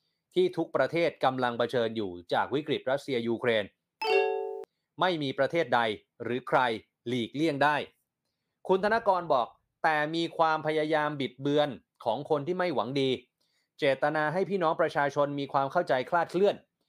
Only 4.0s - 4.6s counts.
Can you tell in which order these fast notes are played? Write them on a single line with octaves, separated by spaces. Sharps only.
A5 A4 F#5 G4 C#5